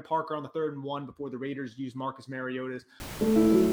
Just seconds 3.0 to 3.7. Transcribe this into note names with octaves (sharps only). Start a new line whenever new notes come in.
A3
E4
F#3